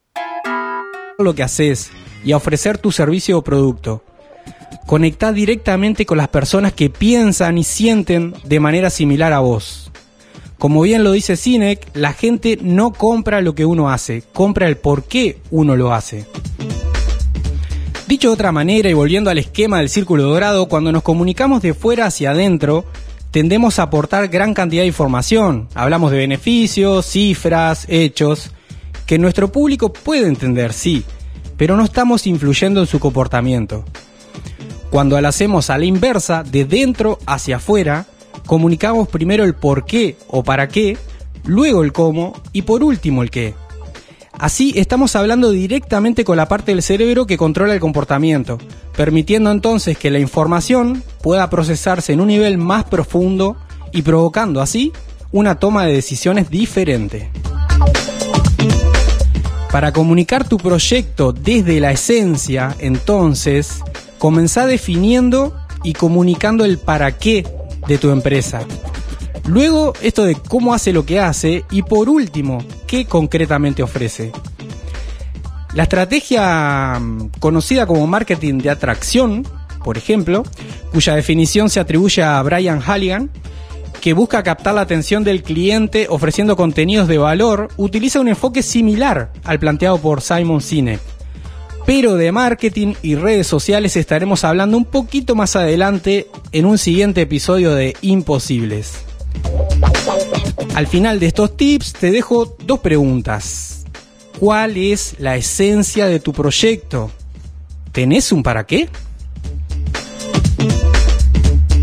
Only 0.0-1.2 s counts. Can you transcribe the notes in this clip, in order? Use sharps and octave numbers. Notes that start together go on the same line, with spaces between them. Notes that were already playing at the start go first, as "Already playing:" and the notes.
E4 F4 A4 G#5
B3 E4 G4 A4 F6 A#6
F#4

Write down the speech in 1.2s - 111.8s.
lo que haces y a ofrecer tu servicio o producto. Conectá directamente con las personas que piensan y sienten de manera similar a vos. Como bien lo dice Sinek, la gente no compra lo que uno hace, compra el por qué uno lo hace. Dicho de otra manera y volviendo al esquema del círculo dorado, cuando nos comunicamos de fuera hacia adentro, tendemos a aportar gran cantidad de información. Hablamos de beneficios, cifras, hechos, que nuestro público puede entender, sí, pero no estamos influyendo en su comportamiento. Cuando lo hacemos a la inversa, de dentro hacia afuera, comunicamos primero el por qué o para qué, luego el cómo y por último el qué. Así estamos hablando directamente con la parte del cerebro que controla el comportamiento, permitiendo entonces que la información pueda procesarse en un nivel más profundo y provocando así una toma de decisiones diferente. Para comunicar tu proyecto desde la esencia, entonces, comenzá definiendo y comunicando el para qué de tu empresa. Luego, esto de cómo hace lo que hace y por último, qué concretamente ofrece. La estrategia mm, conocida como marketing de atracción, por ejemplo, cuya definición se atribuye a Brian Halligan, que busca captar la atención del cliente ofreciendo contenidos de valor, utiliza un enfoque similar al planteado por Simon Sinek. Pero de marketing y redes sociales estaremos hablando un poquito más adelante en un siguiente episodio de Imposibles. Al final de estos tips te dejo dos preguntas. ¿Cuál es la esencia de tu proyecto? ¿Tenés un para qué?